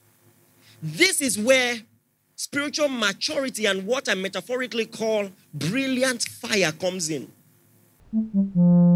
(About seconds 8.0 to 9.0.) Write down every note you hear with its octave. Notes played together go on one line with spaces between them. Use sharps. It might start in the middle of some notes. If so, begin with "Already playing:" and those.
A3
G3
F3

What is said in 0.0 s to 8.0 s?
This is where spiritual maturity and what I metaphorically call brilliant fire comes in.